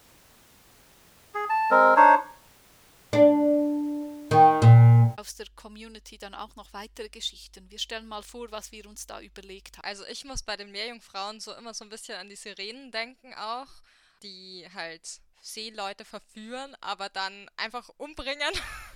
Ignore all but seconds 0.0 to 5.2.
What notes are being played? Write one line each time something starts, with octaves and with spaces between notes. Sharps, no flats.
G#4
A5
G#3 C4 A#4
D4 D#4 C5 C#5
D4
D#3
A#2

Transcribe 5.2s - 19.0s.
aus der Community dann auch noch weitere Geschichten. Wir stellen mal vor, was wir uns da überlegt haben. Also ich muss bei den Meerjungfrauen so immer so ein bisschen an die Sirenen denken auch, die halt Seeleute verführen, aber dann einfach umbringen.